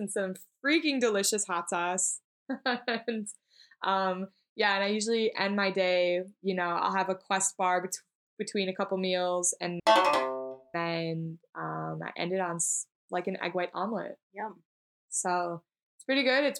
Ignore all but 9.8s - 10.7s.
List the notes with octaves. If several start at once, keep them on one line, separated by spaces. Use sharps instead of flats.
A3
F#3
D3
C3